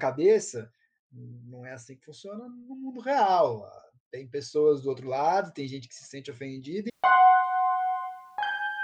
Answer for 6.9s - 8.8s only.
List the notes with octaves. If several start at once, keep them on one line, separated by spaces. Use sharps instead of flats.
F#5 C6
G#5 G6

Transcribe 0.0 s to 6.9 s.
cabeça. Não é assim que funciona no mundo real. Tem pessoas do outro lado, tem gente que se sente ofendida